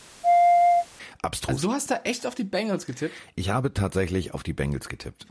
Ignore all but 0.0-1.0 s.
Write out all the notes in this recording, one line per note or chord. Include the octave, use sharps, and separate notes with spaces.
F5